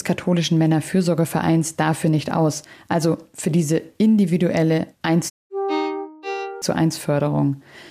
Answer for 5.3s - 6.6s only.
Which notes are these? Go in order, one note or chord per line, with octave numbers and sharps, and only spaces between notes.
G4
D#4
G4 A#4